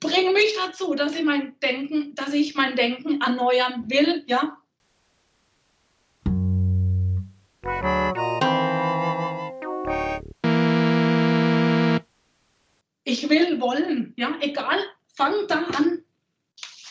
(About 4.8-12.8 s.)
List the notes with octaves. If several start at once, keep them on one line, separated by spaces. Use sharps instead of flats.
F#2
F#1 F#4 B4
D2 F#3 D4 G#4 B5
A#2 F#4 D#5 A#5
D#3 E3 C4 F5 A5 B5
D#4 F#4
D1 D#4 C#5 G5
E3 A#3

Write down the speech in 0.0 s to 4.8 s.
bring mich dazu, dass ich mein Denken, dass ich mein Denken erneuern will, ja?